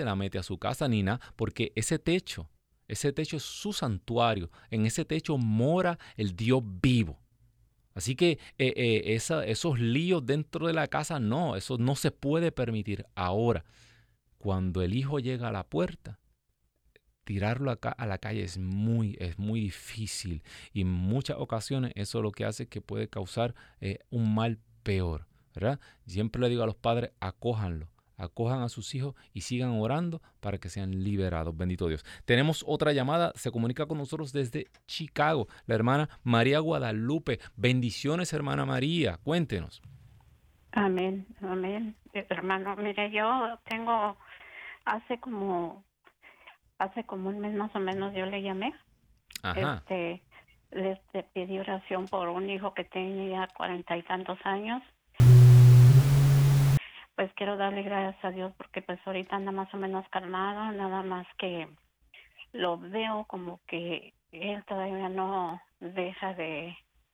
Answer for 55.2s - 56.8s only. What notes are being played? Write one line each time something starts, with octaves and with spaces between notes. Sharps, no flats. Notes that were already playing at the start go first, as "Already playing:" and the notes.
Already playing: B2
C#3